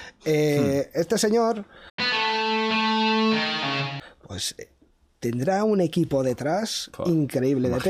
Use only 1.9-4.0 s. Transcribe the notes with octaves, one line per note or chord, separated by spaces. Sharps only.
B3
A3
A3
D#3
C#3